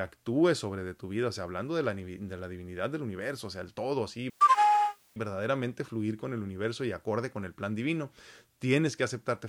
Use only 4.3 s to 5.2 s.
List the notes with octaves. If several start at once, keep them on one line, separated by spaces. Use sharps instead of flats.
D6
C6
G#5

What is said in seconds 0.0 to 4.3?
actúe sobre de tu vida, o sea, hablando de la, de la divinidad del universo, o sea, el todo, así,